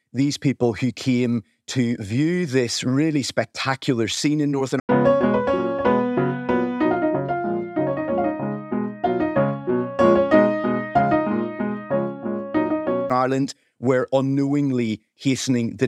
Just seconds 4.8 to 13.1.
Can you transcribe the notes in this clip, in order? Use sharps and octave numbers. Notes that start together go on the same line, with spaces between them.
C#3 F3 G#3 B3 B4
C#4 C#5
B2 G#3 C#5
B4
C#4 C#5
A#2 F#3
C#5
B2 G#3 B3 B4
C#3 F#3
A#2 F#3 B3 B4
B2 F#3 D#4 D#5
F4 F5
D#4 D#5
C#3 F#3
F4 F5
A#2 F3 G#3
C#3 F#3 D#4 D#5
C#4 C#5
D#4 D#5
A#2 F3 G#3 C#4 C#5
F5
D#4 D#5
C#3 G#3
B2 G#3
B2 F#3 F4 F5
D#4 D#5
C#3 G#3 C#4 C#5
B2 F#3
A#2 F3 G#3 C#4 C#5
C#4 C#5
B2 G#3 D#4 D#5
B2 G#3
C#3 F3 G#3 F4 F5
D#4 D#5
A#2 G#3
B2 G#3
C#3 F3 G#3 C#4 C#5
A#2 G#3
A#2 F#3 D#4 D#5
D#4 D#5
B2 F#3 C#4 C#5